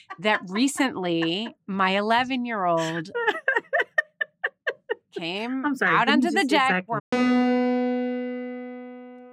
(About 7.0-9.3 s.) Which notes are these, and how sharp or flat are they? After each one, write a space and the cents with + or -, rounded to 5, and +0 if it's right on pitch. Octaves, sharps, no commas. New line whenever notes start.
B3 +10